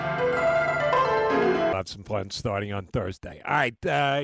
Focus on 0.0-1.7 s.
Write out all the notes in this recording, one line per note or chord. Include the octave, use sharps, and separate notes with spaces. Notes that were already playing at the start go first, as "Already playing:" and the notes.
Already playing: D2 C3 F3 A3 F5
B4
F5
E5
E5
F5
E5
D5
C5
A4
A4
F#2 C#3 F3 A#3 G#4
F#4
E4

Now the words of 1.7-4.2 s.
have some fun starting on Thursday. All right. Uh,